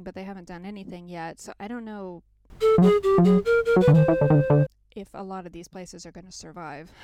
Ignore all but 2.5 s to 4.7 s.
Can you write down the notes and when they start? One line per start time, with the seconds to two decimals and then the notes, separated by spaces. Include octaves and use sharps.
2.61 A4
2.78 F3
2.82 F#3 G#4
3.03 G4
3.18 F3
3.25 F#3 G#4
3.45 A#4
3.66 A#4
3.76 F#3
3.81 B4
3.88 D3
3.93 D#3 E3 C5
4.08 E3
4.21 D3
4.30 D#3
4.35 D3
4.50 D3